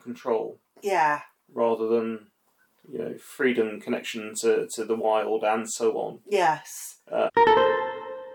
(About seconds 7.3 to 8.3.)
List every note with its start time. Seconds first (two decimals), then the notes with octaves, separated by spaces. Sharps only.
7.37 A#4
7.47 A4
7.57 C5